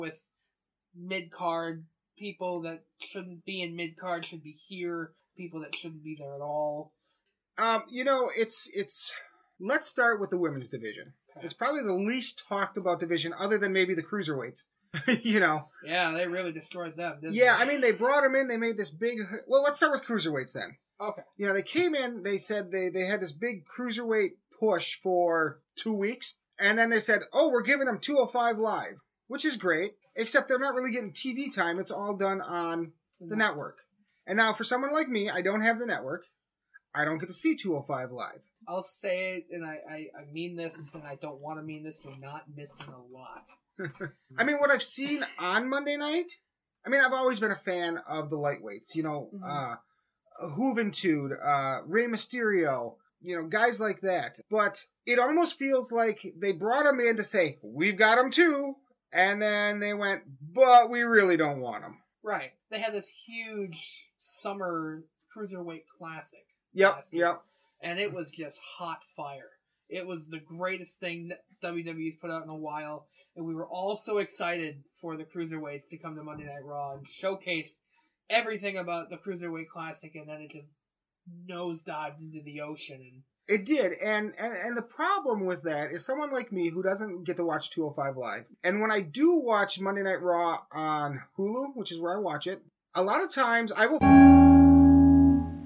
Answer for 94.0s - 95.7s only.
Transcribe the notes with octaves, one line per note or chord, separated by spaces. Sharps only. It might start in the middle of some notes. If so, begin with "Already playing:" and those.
E2 C#4 G5